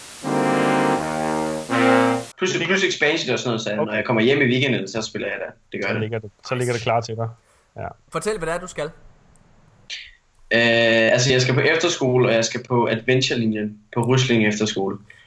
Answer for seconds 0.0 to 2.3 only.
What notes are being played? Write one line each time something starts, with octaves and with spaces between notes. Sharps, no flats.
D3 D#3 F#3 G3 A#3 C4
D#2
A#2 C4